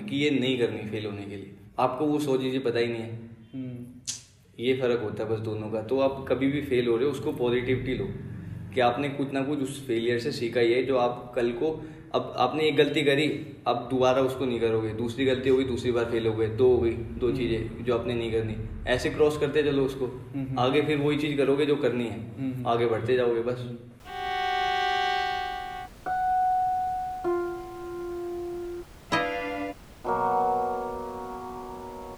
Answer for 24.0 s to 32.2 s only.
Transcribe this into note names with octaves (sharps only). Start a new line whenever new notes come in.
F#4 G4
F#5
F4
D4 E4 B4 D#5 F5
B2 F#3 A#3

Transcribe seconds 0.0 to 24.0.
कि ये नहीं करनी फेल होने के लिए। आपको वो सौ चीज़ें पता ही नहीं है। हम्म। ये फ़र्क होता है बस दोनों का। तो आप कभी भी फेल हो रहे हो उसको पॉजिटिविटी लो कि आपने कुछ ना कुछ उस फेलियर से सीखा ही है जो आप कल को अब आपने एक गलती करी अब दोबारा उसको नहीं करोगे। दूसरी गलती होगी दूसरी बार फेल हो गए दो हो गई दो चीज़ें जो आपने नहीं करनी। ऐसे क्रॉस करते चलो उसको। हम्म। आगे फिर वही चीज़ करोगे जो करनी है। हम्म। आगे बढ़ते जाओगे बस।